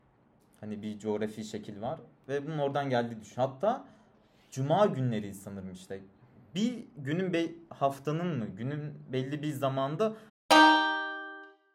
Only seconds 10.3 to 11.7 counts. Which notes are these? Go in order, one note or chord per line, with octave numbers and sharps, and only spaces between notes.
D#4 G4